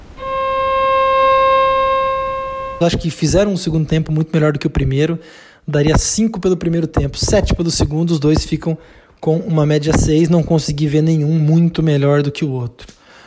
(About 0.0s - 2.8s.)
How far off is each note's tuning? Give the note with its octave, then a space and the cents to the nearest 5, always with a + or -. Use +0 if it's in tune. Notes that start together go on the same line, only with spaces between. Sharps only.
C5 +35